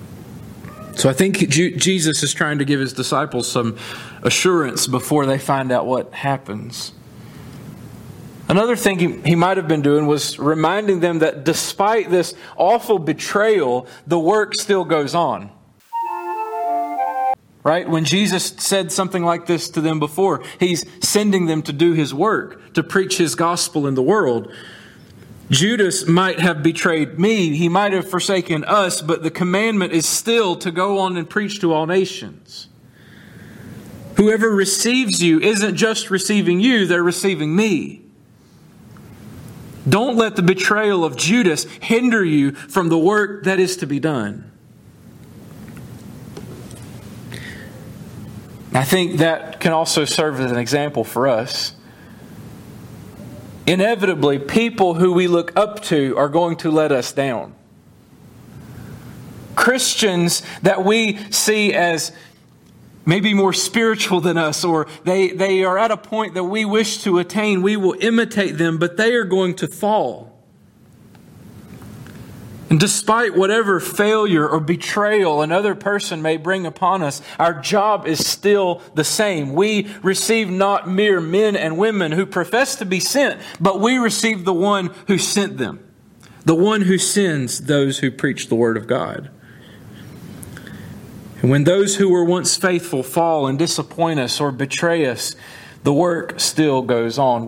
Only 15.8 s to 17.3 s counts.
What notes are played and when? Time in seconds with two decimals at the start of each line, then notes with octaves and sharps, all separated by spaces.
15.92 A#5
16.02 F4 A5
16.34 A4
16.48 F5
16.64 D4
16.95 C5 G5
17.04 A5
17.12 G5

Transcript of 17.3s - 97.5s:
Right? When Jesus said something like this to them before, he's sending them to do his work, to preach his gospel in the world. Judas might have betrayed me, he might have forsaken us, but the commandment is still to go on and preach to all nations. Whoever receives you isn't just receiving you, they're receiving me. Don't let the betrayal of Judas hinder you from the work that is to be done. I think that can also serve as an example for us. Inevitably, people who we look up to are going to let us down. Christians that we see as maybe more spiritual than us, or they, they are at a point that we wish to attain, we will imitate them, but they are going to fall. And despite whatever failure or betrayal another person may bring upon us, our job is still the same. We receive not mere men and women who profess to be sent, but we receive the one who sent them, the one who sends those who preach the word of God. And when those who were once faithful fall and disappoint us or betray us, the work still goes on.